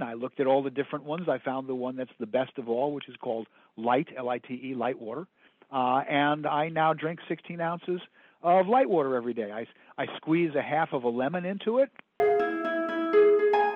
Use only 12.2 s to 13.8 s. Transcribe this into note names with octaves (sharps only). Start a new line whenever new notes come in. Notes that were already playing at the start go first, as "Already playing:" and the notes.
Already playing: G#4 F5
E4
E4
E4
G#4
G#4
G#5